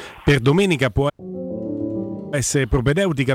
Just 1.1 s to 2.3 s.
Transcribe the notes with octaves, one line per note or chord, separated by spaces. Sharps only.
F#3
C4
A2
D4
A2
G3
D#3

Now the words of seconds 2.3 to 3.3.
essere propedeutica